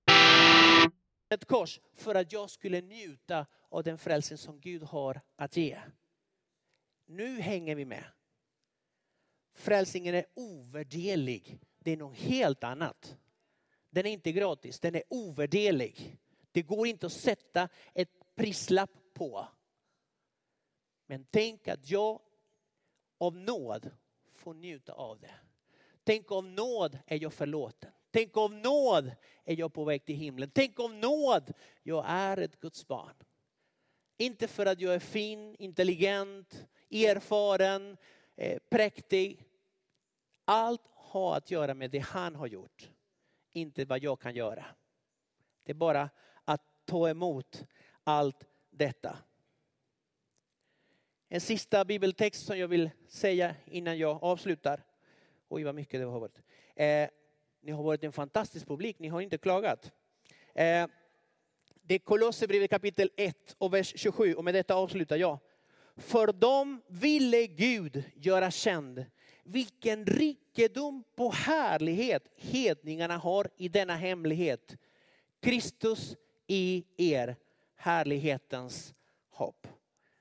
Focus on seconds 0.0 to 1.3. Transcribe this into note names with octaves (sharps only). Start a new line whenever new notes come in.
E3 G4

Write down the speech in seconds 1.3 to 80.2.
ett kors för att jag skulle njuta av den frälsning som Gud har att ge. Nu hänger vi med. Frälsningen är ovärderlig. Det är något helt annat. Den är inte gratis, den är ovärderlig. Det går inte att sätta ett prislapp på. Men tänk att jag av nåd får njuta av det. Tänk om nåd är jag förlåten. Tänk om nåd är jag på väg till himlen. Tänk om nåd jag är ett Guds barn. Inte för att jag är fin, intelligent, erfaren, eh, präktig. Allt har att göra med det han har gjort. Inte vad jag kan göra. Det är bara att ta emot allt detta. En sista bibeltext som jag vill säga innan jag avslutar. Oj vad mycket det har varit. Eh, ni har varit en fantastisk publik, ni har inte klagat. Eh, det är Kolosserbrevet kapitel 1 och vers 27 och med detta avslutar jag. För dem ville Gud göra känd vilken rikedom på härlighet hedningarna har i denna hemlighet. Kristus i er, härlighetens hopp.